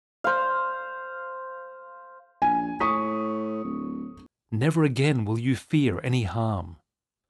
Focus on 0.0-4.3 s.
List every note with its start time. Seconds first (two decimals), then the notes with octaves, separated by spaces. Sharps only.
0.24 C5 F5
2.42 A#1 G#5
2.80 A2 C#6 D#6 B6
3.64 D1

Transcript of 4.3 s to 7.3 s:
Never again will you fear any harm.